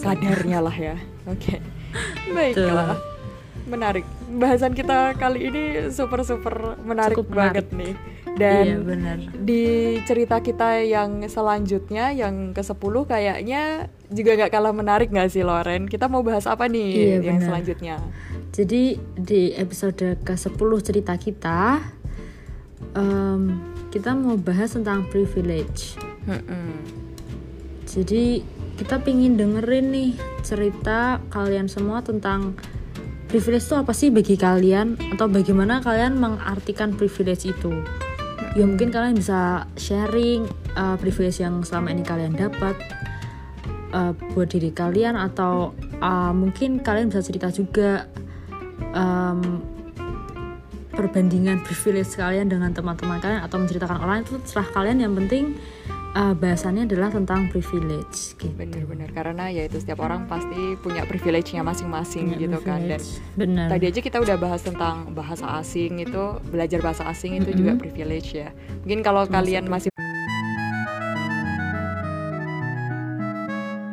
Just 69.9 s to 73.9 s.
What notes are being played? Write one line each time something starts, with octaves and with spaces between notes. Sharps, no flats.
E3 A5
A5
A2 B5
A5
A2 G#5
F#5
A2 D#5
E5
D#3 B5
A5
F#2 G#5
F#5
G#3 E5
E5
D#3 D#5
F#4 E5
A5
B5
B2 A5
G#5
D#4 F#5
G#3 E5
E5
G#3 C#5